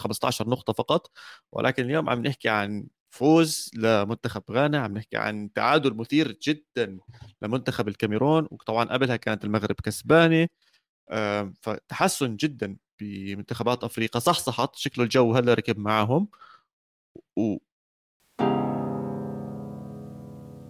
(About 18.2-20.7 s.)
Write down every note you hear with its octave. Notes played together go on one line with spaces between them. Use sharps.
E2 G#2 C#3 G4 F5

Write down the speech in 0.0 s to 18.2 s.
15 نقطة فقط. ولكن اليوم عم نحكي عن فوز لمنتخب غانا. عم نحكي عن تعادل مثير جدا لمنتخب الكاميرون وطبعا قبلها كانت المغرب كسبانة. فتحسن جدا بمنتخبات أفريقيا. صحصحت شكله الجو هلأ ركب معهم و